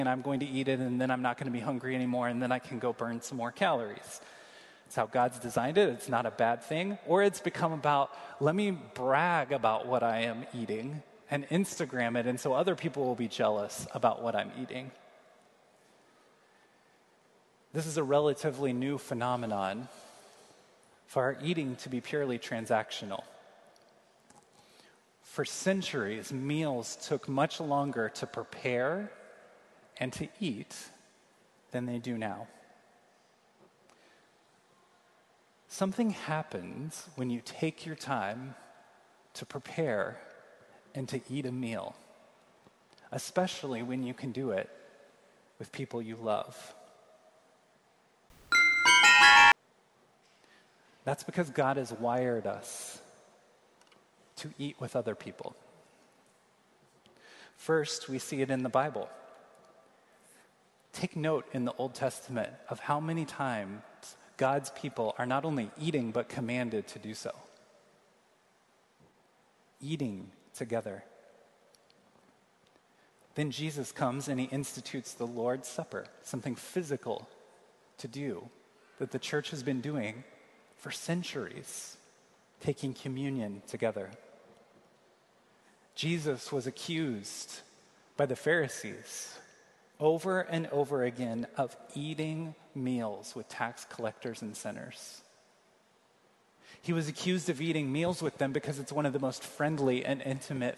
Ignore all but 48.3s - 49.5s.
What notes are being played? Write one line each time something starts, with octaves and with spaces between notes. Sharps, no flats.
F6 C7
B5 G6 C#7 F#7 G7
G#5 F6 A#6 D#7 E7
B5 C#6 F6 G#6 A6 B6
A#5 D7 E7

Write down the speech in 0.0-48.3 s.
and I'm going to eat it, and then I'm not going to be hungry anymore, and then I can go burn some more calories. It's how God's designed it. It's not a bad thing. Or it's become about, let me brag about what I am eating and Instagram it, and so other people will be jealous about what I'm eating. This is a relatively new phenomenon for our eating to be purely transactional. For centuries, meals took much longer to prepare and to eat than they do now. Something happens when you take your time to prepare and to eat a meal, especially when you can do it with people you love.